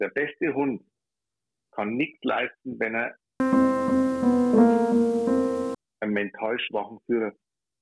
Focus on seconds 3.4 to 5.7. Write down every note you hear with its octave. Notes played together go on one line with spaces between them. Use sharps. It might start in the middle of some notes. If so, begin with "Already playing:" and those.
Already playing: C4
C4
C4
B3
A3
A#3
A#3
C4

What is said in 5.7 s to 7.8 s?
einen mental schwachen Führer